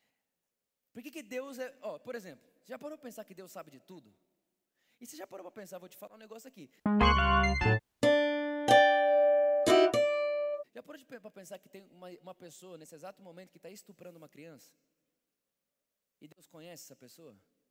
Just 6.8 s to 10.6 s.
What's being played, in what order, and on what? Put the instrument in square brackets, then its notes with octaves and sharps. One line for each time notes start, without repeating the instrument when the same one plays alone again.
[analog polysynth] G#3
[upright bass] C#2 [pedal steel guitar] A#3 G#4 C5 [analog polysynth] C6 C#6 F#6
[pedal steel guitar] G3 F5
[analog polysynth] C7
[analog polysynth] A2 A5 [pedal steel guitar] F#3 [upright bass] D#4
[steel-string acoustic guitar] D4
D5 G5
D#4 E4 F#4 G4
D5